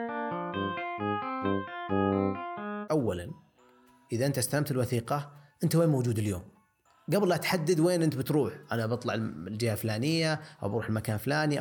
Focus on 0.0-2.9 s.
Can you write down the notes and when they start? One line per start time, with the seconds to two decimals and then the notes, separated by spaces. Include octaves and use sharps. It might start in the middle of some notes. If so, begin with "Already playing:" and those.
Already playing: A#3
0.09 D4
0.31 F3
0.54 G2 C5
0.77 F4
0.99 G#2 G#4
1.22 C4
1.44 G2 C5
1.67 F4
1.89 G2 G#4
2.12 C4
2.35 F4
2.57 G#3